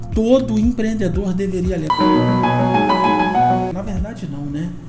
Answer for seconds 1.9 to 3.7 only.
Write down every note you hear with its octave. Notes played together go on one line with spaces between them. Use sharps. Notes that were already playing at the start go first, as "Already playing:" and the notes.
Already playing: B5
D#3 F#3
B2
F#3
B2 G#5
F#3
G#2 G#5
F#3 B5
G#2 G#5
F#3 G#5
B2 F#5
F#3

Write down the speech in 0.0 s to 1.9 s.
todo empreendedor deveria ler.